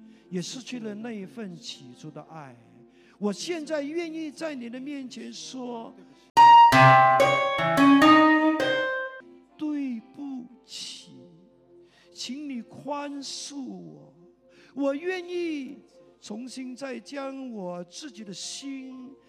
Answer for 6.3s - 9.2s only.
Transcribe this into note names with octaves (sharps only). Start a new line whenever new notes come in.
A#5
C3
C#5
E3
C#4
D#4
C5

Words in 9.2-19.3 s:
对不起，请你宽恕我。我愿意重新再将我自己的心